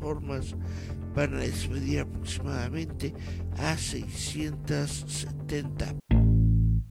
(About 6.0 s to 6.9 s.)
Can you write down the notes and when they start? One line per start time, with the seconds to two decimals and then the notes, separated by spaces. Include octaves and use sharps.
6.11 A1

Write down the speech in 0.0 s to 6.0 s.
formas van a despedir aproximadamente a 670